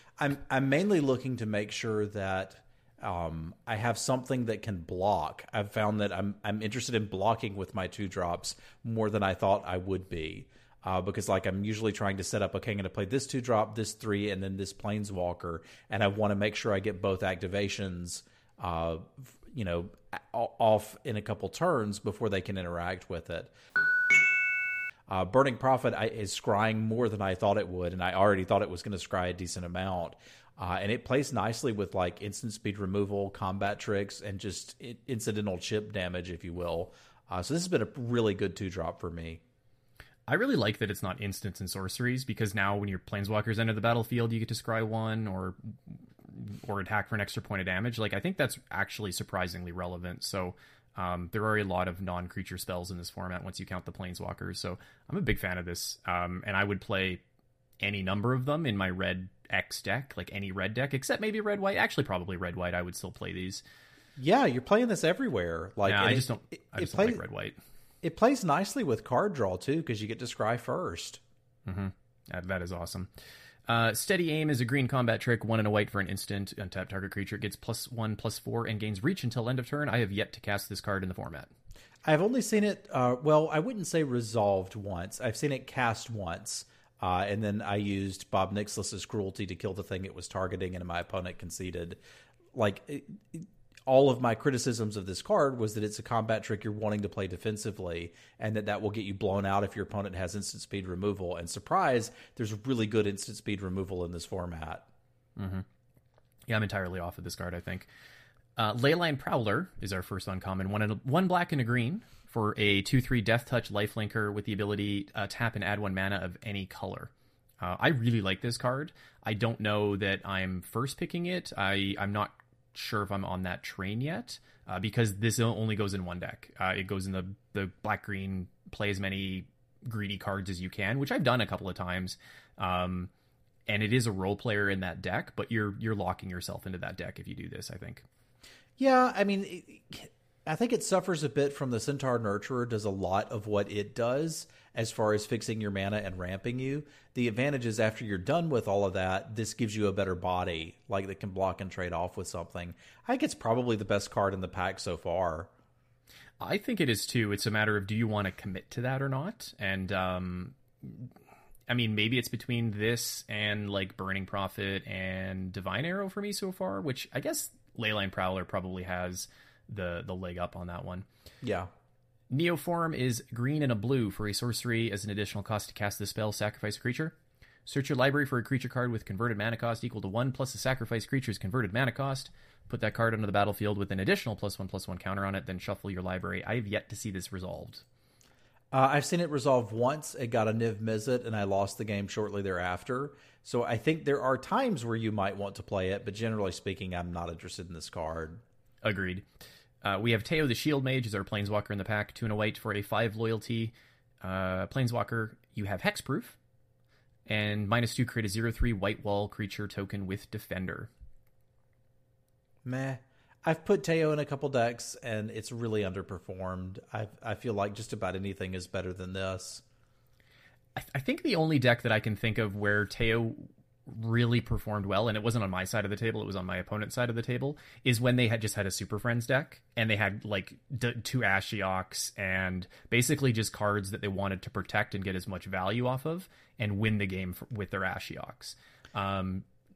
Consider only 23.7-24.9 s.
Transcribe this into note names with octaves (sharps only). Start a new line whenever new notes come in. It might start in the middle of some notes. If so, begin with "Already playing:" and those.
F#6
C#7 E7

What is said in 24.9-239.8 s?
Uh, Burning Prophet is scrying more than I thought it would, and I already thought it was going to scry a decent amount. Uh, and it plays nicely with like instant speed removal, combat tricks, and just incidental chip damage, if you will. Uh, so this has been a really good two drop for me. I really like that it's not instants and sorceries because now when your planeswalkers enter the battlefield, you get to scry one or or attack for an extra point of damage. Like I think that's actually surprisingly relevant. So um, there are a lot of non-creature spells in this format once you count the planeswalkers. So I'm a big fan of this, um, and I would play any number of them in my red X deck, like any red deck, except maybe red white. Actually, probably red white. I would still play these. Yeah, you're playing this everywhere. Like, Yeah, I it- just don't. It, I it just plays, don't like red white. it plays nicely with card draw too, because you get to scry first. Uh, that is awesome. Uh, steady aim is a green combat trick, one and a white for an instant. Untap target creature it gets plus one, plus four, and gains reach until end of turn. I have yet to cast this card in the format. I've only seen it. Uh, well, I wouldn't say resolved once. I've seen it cast once, uh, and then I used Ob Nixilis's cruelty to kill the thing it was targeting, and my opponent conceded. Like it, it- all of my criticisms of this card was that it's a combat trick you're wanting to play defensively, and that that will get you blown out if your opponent has instant speed removal. And surprise, there's really good instant speed removal in this format. Yeah, I'm entirely off of this card. I think. Uh, Leyline Prowler is our first uncommon. One a, one black and a green for a two three Death Touch lifelinker with the ability uh, tap and add one mana of any color. Uh, I really like this card. I don't know that I'm first picking it. I I'm not sure if I'm on that train yet uh, because this only goes in one deck. Uh, it goes in the the black green. Play as many greedy cards as you can, which I've done a couple of times. Um, and it is a role player in that deck, but you're you're locking yourself into that deck if you do this. I think. Yeah, I mean, I think it suffers a bit from the Centaur Nurturer does a lot of what it does as far as fixing your mana and ramping you. The advantage is after you're done with all of that, this gives you a better body, like that can block and trade off with something. I think it's probably the best card in the pack so far. I think it is too. It's a matter of do you want to commit to that or not? And um, I mean, maybe it's between this and like Burning Prophet and Divine Arrow for me so far. Which I guess Leyline Prowler probably has the the leg up on that one. Yeah. Neoform is green and a blue for a sorcery as an additional cost to cast the spell, sacrifice a creature. Search your library for a creature card with converted mana cost equal to 1 plus the sacrifice creature's converted mana cost. Put that card onto the battlefield with an additional plus 1 plus 1 counter on it, then shuffle your library. I have yet to see this resolved. Uh, I've seen it resolve once. It got a Niv Mizzet, and I lost the game shortly thereafter. So I think there are times where you might want to play it, but generally speaking, I'm not interested in this card. Agreed. Uh, we have Teyo the Shield Mage as our Planeswalker in the pack, 2 and a white for a 5 loyalty. Uh, Planeswalker, you have Hexproof, and minus 2 create a 0 3 white wall creature token with Defender. Meh. I've put Teyo in a couple decks and it's really underperformed. I I feel like just about anything is better than this. I, I think the only deck that I can think of where Teyo really performed well, and it wasn't on my side of the table, it was on my opponent's side of the table, is when they had just had a Super Friends deck and they had like d- two Ashioks and basically just cards that they wanted to protect and get as much value off of and win the game with their Ashioks. Um,